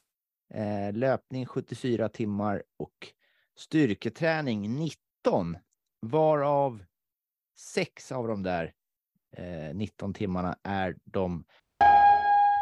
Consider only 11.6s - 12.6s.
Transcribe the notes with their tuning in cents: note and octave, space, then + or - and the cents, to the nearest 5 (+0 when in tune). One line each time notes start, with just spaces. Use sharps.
G#5 -30